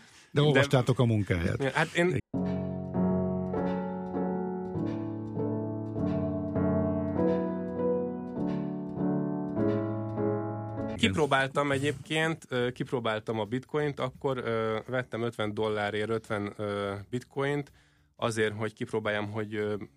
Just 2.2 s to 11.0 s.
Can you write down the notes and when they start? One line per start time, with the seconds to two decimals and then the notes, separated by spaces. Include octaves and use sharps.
2.34 F#2 C#3 F#3
2.94 F#2 C#3 F#3
3.53 F#3 C#4 F#4 A4
4.14 F#3 C#4 F#4 A4
4.74 A2 E3 A3 D4 A4
5.35 A2 E3 A3 D4 A4
5.95 F#2 D3 A3
6.55 F#2 D3 A3
7.15 F#3 B3 E4 B4
7.75 F#3 B3 E4 B4
8.36 D3 F#3 A3 D4
8.96 D3 F#3 A3 D4
9.56 A2 G#3 C#4
10.17 A2 G#3 C#4
10.77 A3 C#4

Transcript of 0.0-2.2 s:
De olvastátok a munkáját. Hát én Igen.